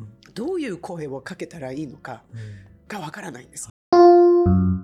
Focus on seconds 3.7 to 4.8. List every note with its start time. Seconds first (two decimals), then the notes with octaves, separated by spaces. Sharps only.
3.93 F4
4.46 F#2